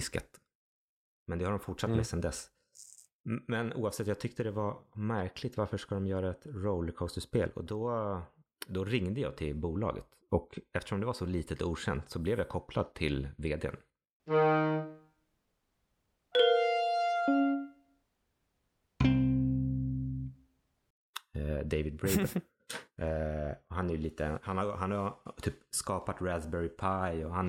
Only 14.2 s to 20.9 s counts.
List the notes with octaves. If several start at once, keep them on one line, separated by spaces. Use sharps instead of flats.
D#3
A#4 B4 F5
C#4
C2 C4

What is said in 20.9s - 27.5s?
Eh, David Braben. eh, och han är lite, han har, han har typ skapat Raspberry Pi och han